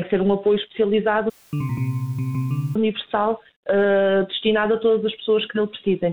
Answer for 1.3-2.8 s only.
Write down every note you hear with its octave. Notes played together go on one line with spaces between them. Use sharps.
D3
C3
A#2
C3
C3
C3
D3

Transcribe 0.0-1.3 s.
que ser um apoio especializado,